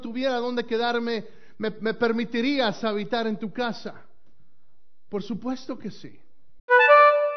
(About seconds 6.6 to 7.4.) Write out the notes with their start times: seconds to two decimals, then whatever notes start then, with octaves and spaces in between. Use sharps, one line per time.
6.70 B4
6.79 A5
6.89 D5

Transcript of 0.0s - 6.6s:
tuviera dónde quedarme, ¿me, me permitirías habitar en tu casa? Por supuesto que sí.